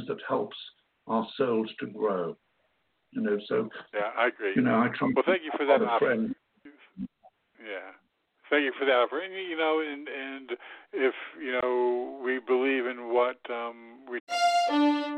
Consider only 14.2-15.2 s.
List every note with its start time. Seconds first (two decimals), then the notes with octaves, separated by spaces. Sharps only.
14.31 F5
14.71 D4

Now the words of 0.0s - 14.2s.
that helps our souls to grow. You know, so yeah, I agree. You know, I try. Well, thank you for that. Yeah, thank you for that offer. And you know, and and if you know we believe in what um, we